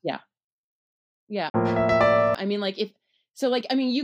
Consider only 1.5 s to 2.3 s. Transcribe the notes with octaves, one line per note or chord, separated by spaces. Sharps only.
A2 F3 A#3
E5
E5
D5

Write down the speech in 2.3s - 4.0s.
I mean, like, if so, like, I mean, you